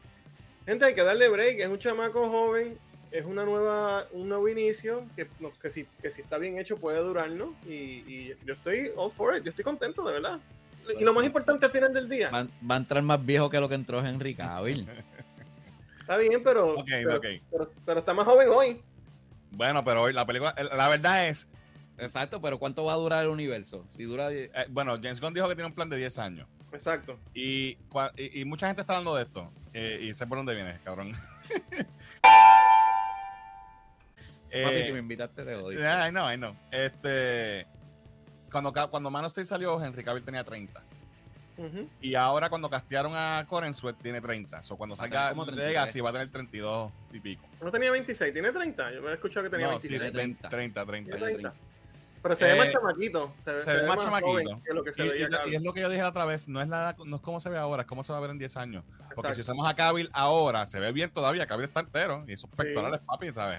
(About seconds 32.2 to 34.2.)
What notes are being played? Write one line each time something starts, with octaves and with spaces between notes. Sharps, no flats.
G5 A5 B5 F6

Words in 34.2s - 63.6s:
Eh, si me invitaste, te odio. I know, I know. Este, cuando, cuando Man of Steel salió, Henry Cavill tenía 30. Ujú. Y ahora cuando castearon a Coren Sweat tiene 30. O cuando Va a salga tener como 33. Legacy va a tener 32 y pico. No tenía 26, tiene 30. Yo me he escuchado que tenía No, 26. sí, Tiene 30, 30, 30. Tiene Tiene 30. Pero se ve Eh, más chamaquito. Se, ve- se ve más chamaquito. joven que lo que se Y, veía y- y es lo que yo dije la otra vez, no es, la, no es como se ve ahora, es como se va a ver en 10 años. Porque si usamos a Cavill ahora, se ve bien todavía, Cavill está entero, y esos pectorales, papi, ¿sabes?